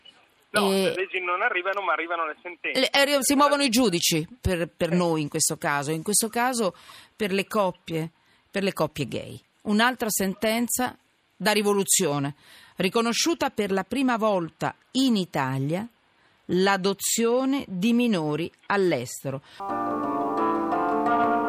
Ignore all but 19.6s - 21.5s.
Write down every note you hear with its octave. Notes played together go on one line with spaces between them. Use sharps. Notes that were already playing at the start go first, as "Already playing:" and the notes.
Already playing: G3
A#2 D4
F3 A3
C#3
G3
A2 E3 E4
E3 G3
D3 F3 F4
F3 A3
A#2 A#3 A#4
F3 A3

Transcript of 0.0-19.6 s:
No, e... le leggi non arrivano, ma arrivano le sentenze. Le, eh, si muovono i giudici per, per eh. noi in questo caso, in questo caso per le coppie, per le coppie gay. Un'altra sentenza da rivoluzione, riconosciuta per la prima volta in Italia l'adozione di minori all'estero.